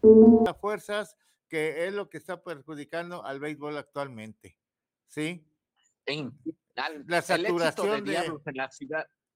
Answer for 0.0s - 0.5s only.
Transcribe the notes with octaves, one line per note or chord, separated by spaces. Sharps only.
A3
A#3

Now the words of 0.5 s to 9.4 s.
a fuerzas, que es lo que está perjudicando al béisbol actualmente. ¿Sí? En, la saturación de, en la ciudad